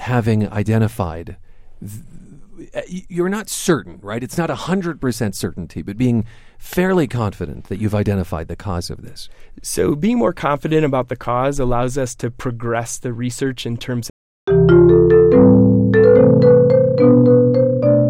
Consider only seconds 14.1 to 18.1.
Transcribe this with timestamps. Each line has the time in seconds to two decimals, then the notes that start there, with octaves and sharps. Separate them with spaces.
14.47 D2 C3 E3 G4
14.69 F4
14.89 A4
15.10 A4
15.32 A2 G3 C4 B4
15.94 A4
16.04 B4
16.14 C3 E3 A3 C4 C5
16.42 B4
16.70 C5
16.98 B2 B3 D4 B4
17.26 B4
17.54 C5
17.83 B2 A3 D4 D5